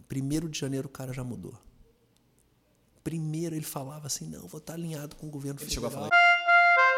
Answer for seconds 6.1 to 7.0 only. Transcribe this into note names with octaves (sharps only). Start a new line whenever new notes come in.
F5
F5
C5